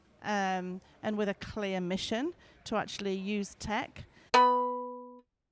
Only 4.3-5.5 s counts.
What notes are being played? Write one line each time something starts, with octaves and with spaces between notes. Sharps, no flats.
B3 B5